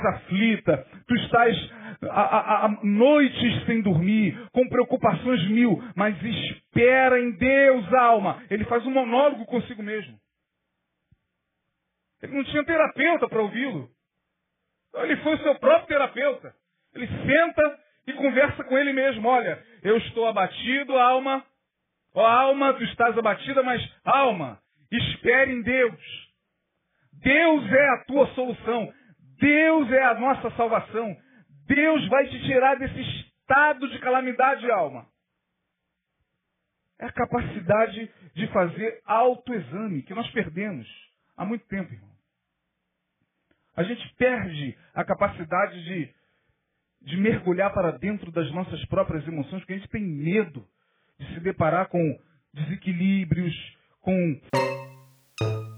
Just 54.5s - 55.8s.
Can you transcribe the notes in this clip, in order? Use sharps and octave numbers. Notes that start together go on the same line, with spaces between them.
C3 C#5 A#5 C6 C7 E7
A2 D#6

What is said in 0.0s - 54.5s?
aflita, tu estás a, a, a, noites sem dormir, com preocupações mil, mas espera em Deus, alma. Ele faz um monólogo consigo mesmo. Ele não tinha terapeuta para ouvi-lo. Então ele foi o seu próprio terapeuta. Ele senta e conversa com ele mesmo. Olha, eu estou abatido, alma. Ó alma, tu estás abatida, mas alma, espere em Deus. Deus é a tua solução. Deus é a nossa salvação. Deus vai te tirar desse estado de calamidade, alma. É a capacidade de fazer autoexame que nós perdemos há muito tempo, irmão. A gente perde a capacidade de, de mergulhar para dentro das nossas próprias emoções, porque a gente tem medo de se deparar com desequilíbrios, com